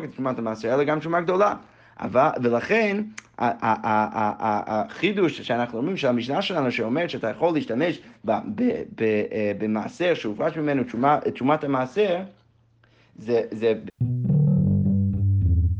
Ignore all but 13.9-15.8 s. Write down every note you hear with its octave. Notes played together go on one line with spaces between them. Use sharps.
B2
G3
D3 F#3
F#3
G2
G3
G2 G3
G2
E2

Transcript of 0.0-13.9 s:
רק את תרומת המעשר, אלא גם תרומה גדולה. אבל, ולכן החידוש שאנחנו אומרים של המשנה שלנו שאומרת שאתה יכול להשתמש אה, במעשר שהופרש ממנו תשומת המעשר, זה, זה,